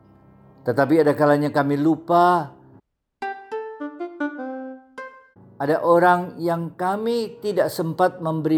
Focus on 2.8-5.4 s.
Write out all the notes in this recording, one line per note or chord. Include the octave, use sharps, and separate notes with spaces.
G4
A4
D4
F4
D4
C4
C5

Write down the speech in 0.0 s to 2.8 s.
Tetapi ada kalanya kami lupa